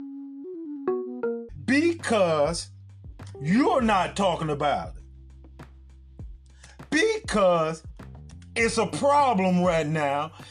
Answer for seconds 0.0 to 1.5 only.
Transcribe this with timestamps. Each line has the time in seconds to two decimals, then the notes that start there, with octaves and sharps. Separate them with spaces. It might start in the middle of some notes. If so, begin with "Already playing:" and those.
Already playing: C#4
0.44 F#4
0.55 E4
0.66 D4
0.76 C#4
0.87 B3 F#4
1.05 B3
1.23 A#3 A#4